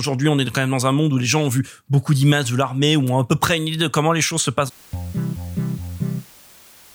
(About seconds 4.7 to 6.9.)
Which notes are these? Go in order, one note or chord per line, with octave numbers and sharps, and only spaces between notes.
F2
C3 E3 G3
F2
C3 E3 G3
F2
C3 E3 G3